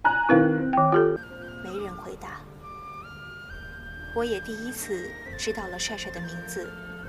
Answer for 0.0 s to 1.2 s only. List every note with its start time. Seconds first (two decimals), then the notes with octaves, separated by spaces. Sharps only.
0.04 G#5 A#5 F#6
0.29 D#3 C4 E4 B4 F5
0.58 C4
0.73 D#3 G5
0.92 F4 G4 A4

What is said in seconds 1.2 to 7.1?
没人回答。我也第一次知道了帅帅的名字，